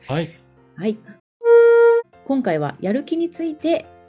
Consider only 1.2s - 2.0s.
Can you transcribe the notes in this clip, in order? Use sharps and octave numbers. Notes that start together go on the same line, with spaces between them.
A#4